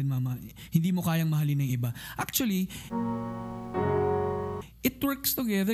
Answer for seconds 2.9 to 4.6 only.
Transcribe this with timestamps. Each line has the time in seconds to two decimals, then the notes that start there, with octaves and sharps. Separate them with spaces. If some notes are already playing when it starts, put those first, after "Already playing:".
Already playing: A#2 F#3 A#3 F#4
3.74 F#2 C#3 G#3 F#4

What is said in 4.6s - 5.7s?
it works together.